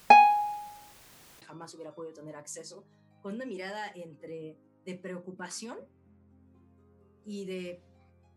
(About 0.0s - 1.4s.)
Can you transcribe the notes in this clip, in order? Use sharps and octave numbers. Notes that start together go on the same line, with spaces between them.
G#5